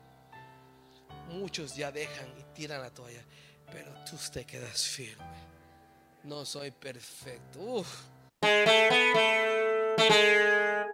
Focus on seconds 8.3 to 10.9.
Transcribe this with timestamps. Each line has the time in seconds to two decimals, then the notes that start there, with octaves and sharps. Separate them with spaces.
8.43 G#3
8.66 A3
8.90 B3
9.14 A3
9.98 A3
10.10 G#3